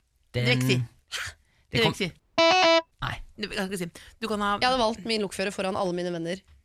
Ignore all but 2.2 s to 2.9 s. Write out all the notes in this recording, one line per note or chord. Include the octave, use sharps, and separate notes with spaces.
E4
F#4
E4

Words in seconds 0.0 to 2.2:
Den, Riktig. si. Det kom, Direkt si.